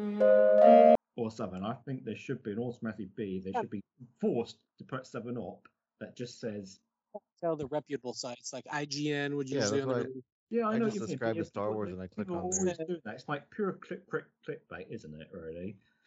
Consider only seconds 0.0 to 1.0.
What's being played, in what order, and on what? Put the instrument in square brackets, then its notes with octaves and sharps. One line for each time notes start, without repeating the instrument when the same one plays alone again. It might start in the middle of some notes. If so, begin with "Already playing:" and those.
Already playing: [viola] G#3
[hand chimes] C5 D#5
D#5
[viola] A#3 [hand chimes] C#5 F5